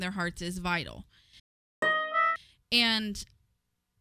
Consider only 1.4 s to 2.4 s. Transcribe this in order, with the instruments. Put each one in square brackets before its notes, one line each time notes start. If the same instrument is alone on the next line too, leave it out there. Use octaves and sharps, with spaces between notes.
[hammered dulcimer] D#5
[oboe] E5